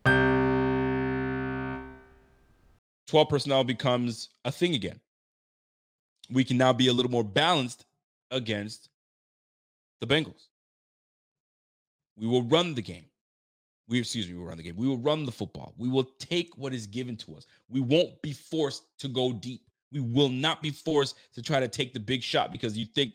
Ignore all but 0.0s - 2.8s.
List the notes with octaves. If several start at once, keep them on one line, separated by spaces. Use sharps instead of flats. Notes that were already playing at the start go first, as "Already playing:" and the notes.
C2 G6